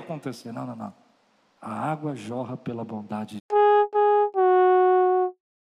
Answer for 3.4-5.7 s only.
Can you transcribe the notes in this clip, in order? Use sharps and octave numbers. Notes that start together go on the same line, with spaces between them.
G#4
G#4
F#4